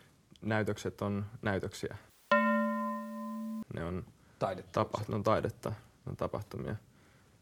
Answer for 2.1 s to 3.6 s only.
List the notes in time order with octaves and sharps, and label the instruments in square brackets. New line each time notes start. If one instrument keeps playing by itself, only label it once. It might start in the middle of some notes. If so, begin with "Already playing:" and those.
[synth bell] A3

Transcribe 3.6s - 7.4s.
Ne on taidetta. Tapa, ne on taidetta, ne on tapahtumia.